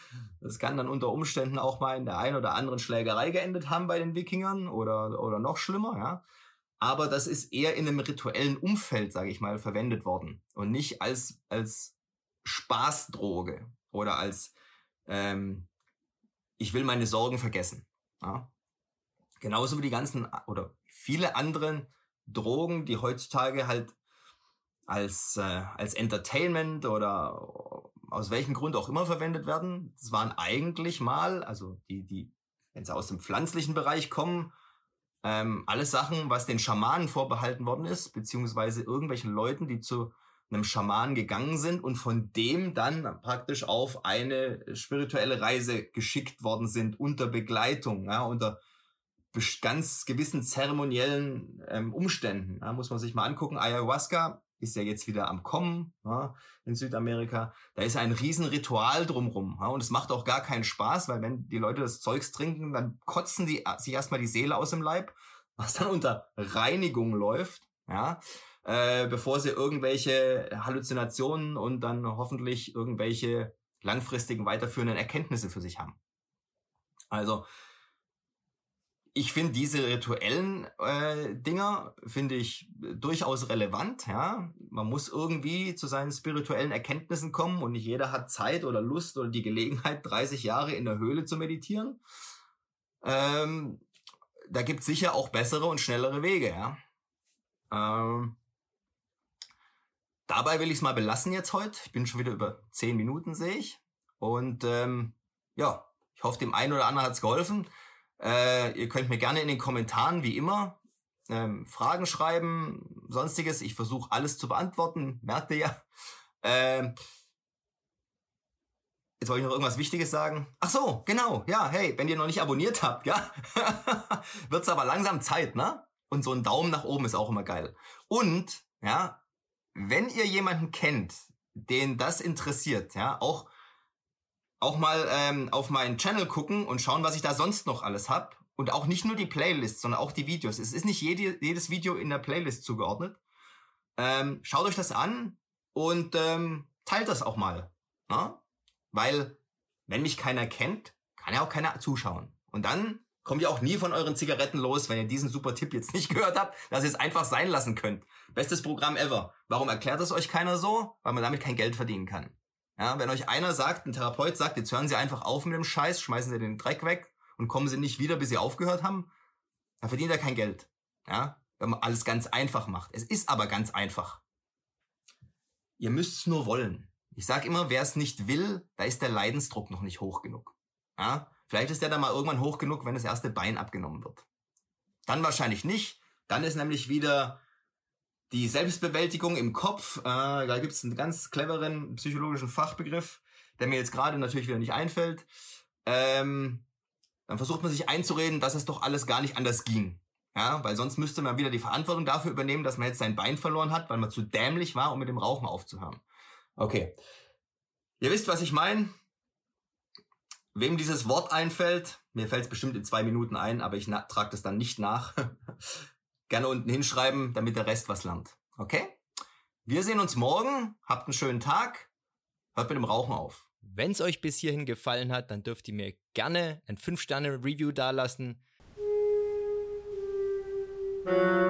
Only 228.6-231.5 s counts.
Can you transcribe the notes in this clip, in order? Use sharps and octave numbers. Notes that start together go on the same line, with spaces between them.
G#4
G4
F3 F#3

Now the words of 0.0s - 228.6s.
das kann dann unter Umständen auch mal in der einen oder anderen Schlägerei geendet haben bei den Wikingern oder, oder noch schlimmer, ja. Aber das ist eher in einem rituellen Umfeld, sage ich mal, verwendet worden und nicht als, als Spaßdroge oder als ähm, ich will meine Sorgen vergessen. Ja. Genauso wie die ganzen oder viele anderen Drogen, die heutzutage halt als, äh, als Entertainment oder aus welchem Grund auch immer verwendet werden. Das waren eigentlich mal, also die, die, wenn sie aus dem pflanzlichen Bereich kommen, ähm, alles Sachen, was den Schamanen vorbehalten worden ist, beziehungsweise irgendwelchen Leuten, die zu einem Schamanen gegangen sind und von dem dann praktisch auf eine spirituelle Reise geschickt worden sind unter Begleitung, ja, unter ganz gewissen zeremoniellen ähm, Umständen. Ja, muss man sich mal angucken. Ayahuasca ist ja jetzt wieder am Kommen ja, in Südamerika. Da ist ein Riesenritual drumrum. Ja, und es macht auch gar keinen Spaß, weil wenn die Leute das Zeugs trinken, dann kotzen die sich erstmal die Seele aus dem Leib, was dann unter Reinigung läuft, ja, äh, bevor sie irgendwelche Halluzinationen und dann hoffentlich irgendwelche langfristigen weiterführenden Erkenntnisse für sich haben. Also ich finde diese rituellen äh, Dinger finde ich durchaus relevant. Ja, man muss irgendwie zu seinen spirituellen Erkenntnissen kommen und nicht jeder hat Zeit oder Lust oder die Gelegenheit, 30 Jahre in der Höhle zu meditieren. Ähm, da gibt sicher auch bessere und schnellere Wege. Ja. Ähm, dabei will ich es mal belassen jetzt heute. Ich bin schon wieder über 10 Minuten sehe ich und ähm, ja, ich hoffe dem einen oder anderen hat's geholfen. Äh, ihr könnt mir gerne in den Kommentaren, wie immer, ähm, Fragen schreiben, sonstiges. Ich versuche alles zu beantworten, merkt ihr ja. Ähm, Jetzt wollte ich noch irgendwas Wichtiges sagen. Ach so, genau. Ja, hey, wenn ihr noch nicht abonniert habt, ja, wird's aber langsam Zeit, ne? Und so ein Daumen nach oben ist auch immer geil. Und, ja, wenn ihr jemanden kennt, den das interessiert, ja, auch auch mal ähm, auf meinen Channel gucken und schauen, was ich da sonst noch alles hab. Und auch nicht nur die Playlists, sondern auch die Videos. Es ist nicht jede, jedes Video in der Playlist zugeordnet. Ähm, schaut euch das an und ähm, teilt das auch mal. Ne? Weil, wenn mich keiner kennt, kann ja auch keiner zuschauen. Und dann kommt ihr auch nie von euren Zigaretten los, wenn ihr diesen super Tipp jetzt nicht gehört habt, dass ihr es einfach sein lassen könnt. Bestes Programm ever. Warum erklärt es euch keiner so? Weil man damit kein Geld verdienen kann. Ja, wenn euch einer sagt, ein Therapeut sagt, jetzt hören Sie einfach auf mit dem Scheiß, schmeißen Sie den Dreck weg und kommen Sie nicht wieder, bis Sie aufgehört haben, dann verdient er kein Geld. Ja, wenn man alles ganz einfach macht. Es ist aber ganz einfach. Ihr müsst es nur wollen. Ich sag immer, wer es nicht will, da ist der Leidensdruck noch nicht hoch genug. Ja, vielleicht ist der dann mal irgendwann hoch genug, wenn das erste Bein abgenommen wird. Dann wahrscheinlich nicht. Dann ist nämlich wieder die Selbstbewältigung im Kopf, äh, da gibt es einen ganz cleveren psychologischen Fachbegriff, der mir jetzt gerade natürlich wieder nicht einfällt. Ähm, dann versucht man sich einzureden, dass es doch alles gar nicht anders ging. Ja, weil sonst müsste man wieder die Verantwortung dafür übernehmen, dass man jetzt sein Bein verloren hat, weil man zu dämlich war, um mit dem Rauchen aufzuhören. Okay. Ihr wisst, was ich meine. Wem dieses Wort einfällt, mir fällt es bestimmt in zwei Minuten ein, aber ich trage das dann nicht nach. gerne unten hinschreiben, damit der Rest was lernt. Okay? Wir sehen uns morgen. Habt einen schönen Tag. Hört mit dem Rauchen auf. Wenn es euch bis hierhin gefallen hat, dann dürft ihr mir gerne ein 5-Sterne-Review dalassen,